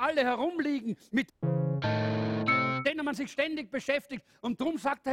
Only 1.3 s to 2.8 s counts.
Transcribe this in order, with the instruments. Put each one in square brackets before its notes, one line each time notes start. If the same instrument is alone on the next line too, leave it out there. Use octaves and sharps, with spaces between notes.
[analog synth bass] C#3 [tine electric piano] E3 C5
[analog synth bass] A2 [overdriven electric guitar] D#3 A3 [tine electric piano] D#5 A5 G6
[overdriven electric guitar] C3 C4 [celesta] E6 C#7